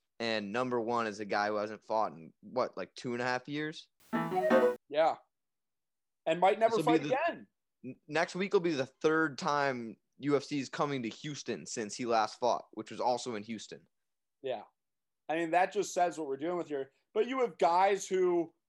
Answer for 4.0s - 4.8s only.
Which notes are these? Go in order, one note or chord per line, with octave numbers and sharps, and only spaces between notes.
E3 A3
F#3 F#5
D#5
A3 D#4 F#4 C5
B4